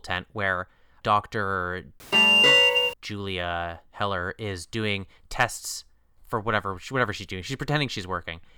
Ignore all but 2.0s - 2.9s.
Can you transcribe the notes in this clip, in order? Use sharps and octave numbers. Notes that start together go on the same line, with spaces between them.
G3 A3 F7
B4 C#5 A#5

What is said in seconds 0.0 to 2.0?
tent where Dr.